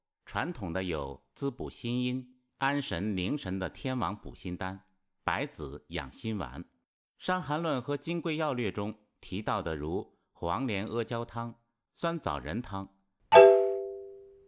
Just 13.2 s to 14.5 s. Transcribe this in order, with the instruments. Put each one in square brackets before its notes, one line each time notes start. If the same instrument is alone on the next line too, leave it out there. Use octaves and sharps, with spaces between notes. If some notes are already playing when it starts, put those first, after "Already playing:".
[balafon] G4 B4 E5 G#5 A5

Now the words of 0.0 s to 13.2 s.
传统的有滋补心阴、安神宁神的天王补心丹、白子养心丸，《伤寒论》和《金匮要略》中提到的如黄连阿胶汤、酸枣仁汤、